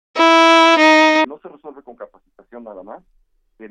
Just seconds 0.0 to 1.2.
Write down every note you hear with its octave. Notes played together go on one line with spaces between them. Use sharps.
E4
D#4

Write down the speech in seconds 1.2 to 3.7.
no se resuelve con capacitación nada más, que